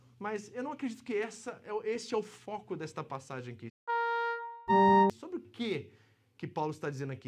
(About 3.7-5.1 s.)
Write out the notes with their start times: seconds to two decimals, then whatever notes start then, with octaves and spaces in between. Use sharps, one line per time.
3.89 A#4
4.69 G3 A#5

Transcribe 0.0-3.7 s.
Mas eu não acredito que essa, é esse é o foco desta passagem aqui.